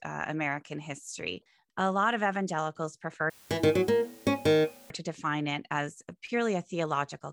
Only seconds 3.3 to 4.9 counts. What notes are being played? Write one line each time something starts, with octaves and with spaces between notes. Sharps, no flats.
E3
D#3
F#3
A#3
C#4
D#3